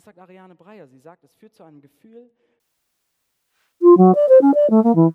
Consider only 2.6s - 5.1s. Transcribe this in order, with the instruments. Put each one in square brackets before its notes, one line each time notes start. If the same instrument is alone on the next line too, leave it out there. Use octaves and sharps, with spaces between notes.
[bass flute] F4
F#3
D5
C5
C#4
D5
A3
A#3
E3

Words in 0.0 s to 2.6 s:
sagt Ariane Breyer? Sie sagt, es führt zu einem Gefühl,